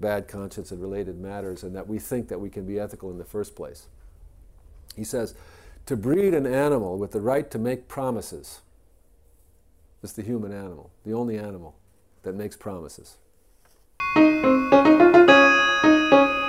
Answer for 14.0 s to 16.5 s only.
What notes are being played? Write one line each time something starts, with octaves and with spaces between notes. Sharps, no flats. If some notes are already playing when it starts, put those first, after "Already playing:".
Already playing: C#6 F#6 C7 D#7
D#4
C4
C#4
D#4
F4
F4
C#4 D#6 G#6 D#7
D#4
C#4